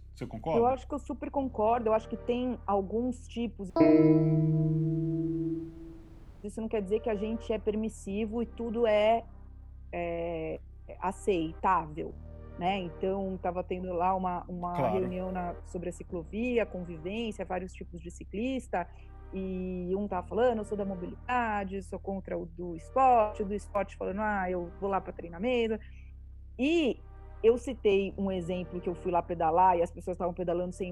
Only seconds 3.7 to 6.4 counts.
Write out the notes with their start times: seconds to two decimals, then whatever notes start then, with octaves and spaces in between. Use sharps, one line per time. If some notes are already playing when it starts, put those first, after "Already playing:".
3.76 D#3 E4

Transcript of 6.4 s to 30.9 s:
Isso não quer dizer que a gente é permissivo e tudo é, é aceitável. Né? Então, estava tendo lá uma, uma claro. reunião na, sobre a ciclovia, convivência, vários tipos de ciclista, e um estava falando, eu sou da mobilidade, sou contra o do esporte, o do esporte falando, ah, eu vou lá para treinamento. E eu citei um exemplo que eu fui lá pedalar e as pessoas estavam pedalando sem